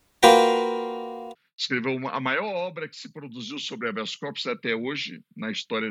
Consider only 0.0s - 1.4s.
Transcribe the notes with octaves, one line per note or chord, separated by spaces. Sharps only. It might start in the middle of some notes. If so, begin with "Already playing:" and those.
A#3 F4 F#4 B4 G5 A#5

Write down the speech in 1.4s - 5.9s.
escreveu uma, a maior obra que se produziu sobre habeas corpus até hoje na história